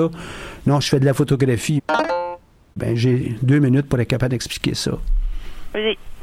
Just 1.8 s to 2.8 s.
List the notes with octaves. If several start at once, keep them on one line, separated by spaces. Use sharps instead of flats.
D#3
A#3
D#4
E4
F3